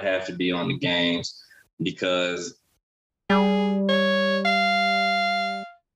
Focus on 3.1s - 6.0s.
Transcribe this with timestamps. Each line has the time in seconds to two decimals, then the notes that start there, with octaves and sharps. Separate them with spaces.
3.30 G3 G#4
3.89 C#5
4.45 F5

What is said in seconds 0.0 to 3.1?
have to be on the games because